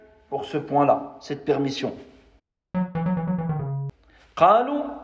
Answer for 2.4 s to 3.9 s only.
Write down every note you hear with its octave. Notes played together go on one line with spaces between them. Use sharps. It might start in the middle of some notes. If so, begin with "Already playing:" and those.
F#3
E3
F#3
E3
F#3
E3
D#3
C#3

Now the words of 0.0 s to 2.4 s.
pour ce point-là, cette permission.